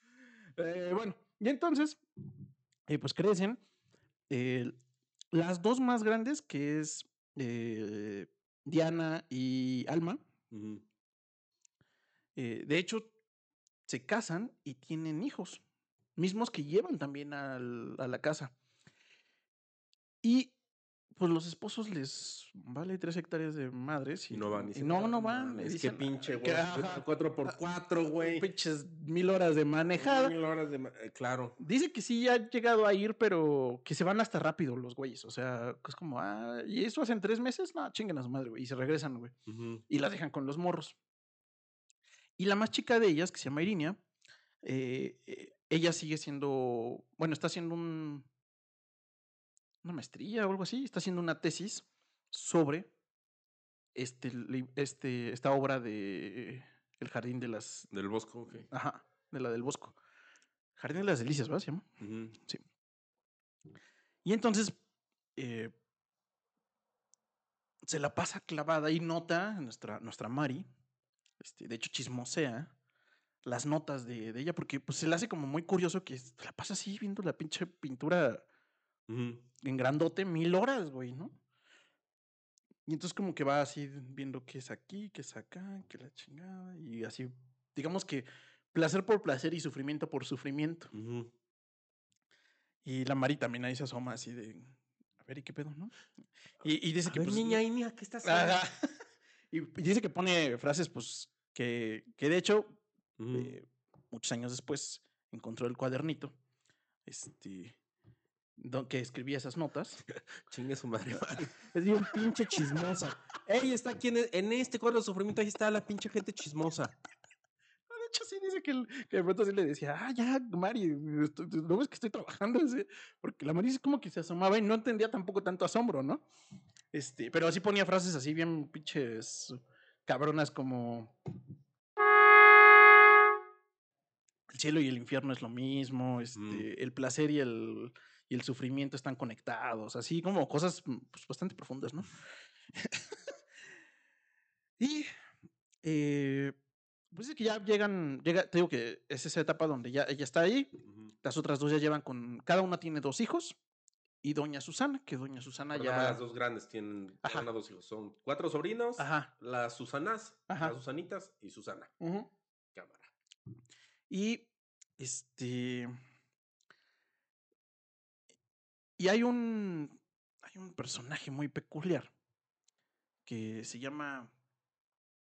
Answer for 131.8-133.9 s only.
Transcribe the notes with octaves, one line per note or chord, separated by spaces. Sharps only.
F#4 G#4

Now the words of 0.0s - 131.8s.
Eh, bueno, y entonces, eh, pues crecen. eh, las dos más grandes, que es eh, Diana y Alma, eh, de hecho, se casan y tienen hijos, mismos que llevan también al- a la casa. Y pues los esposos les vale tres hectáreas de madres y, Y no van. y no, no van. Es dicen, que pinche, "Ah, que, güey. ajá, 4x4, güey. pinches mil horas de manejada. Mil horas de eh, claro. Dice que sí ha llegado a ir, pero que se van hasta rápido los güeyes. O sea, es como, ah, ¿y eso hacen tres meses? No, chinguen a su madre, güey. Y se regresan, güey. Y las dejan con los morros. Y la más chica de ellas, que se llama Irinia, eh, eh, ella sigue siendo, bueno, está haciendo un, una maestría o algo así, está haciendo una tesis sobre este, este, esta obra de El Jardín de las, Del Bosco, ok. ajá, de la del Bosco. Jardín de las Delicias, ¿verdad? Se llama. Ujú. Y entonces eh, se la pasa clavada y nota nuestra, nuestra Mari, este, de hecho chismosea las notas de, de ella, porque pues se le hace como muy curioso que se la pasa así viendo la pinche pintura En grandote mil horas, güey, ¿no? Y entonces como que va así viendo qué es aquí, qué es acá, qué la chingada, y así, digamos que placer por placer y sufrimiento por sufrimiento. Y la Mari también ahí se asoma así de, a ver, ¿y qué pedo, no? Y, y dice A que... ver, pues, niña, niña, ¿qué estás haciendo? Y y dice que pone frases, pues, que, que de hecho, eh, muchos años después, encontró el cuadernito, este, que escribía esas notas. Chingue su madre. Es bien pinche chismosa. Ey, está aquí en, e- en este cuadro de sufrimiento, ahí está la pinche gente chismosa. De hecho, sí dice que, el- que de pronto sí le decía, ah, ya, Mari, estoy- no ves que estoy trabajando, porque la Mari es como que se asomaba y no entendía tampoco tanto asombro, ¿no? Este, pero así ponía frases así bien pinches cabronas como